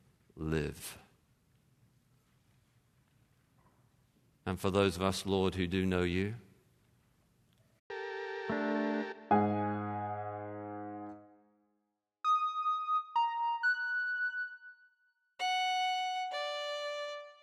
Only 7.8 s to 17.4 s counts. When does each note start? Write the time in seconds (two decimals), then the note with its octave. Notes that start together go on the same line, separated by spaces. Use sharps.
7.90 G4 A4 A#4
8.50 A3 D4
9.31 G#2 G#4 F#5 G#5
12.24 D#6
13.16 A#5
13.63 F#6
15.40 F#5
16.32 D5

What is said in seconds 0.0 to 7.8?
live. And for those of us, Lord, who do know you,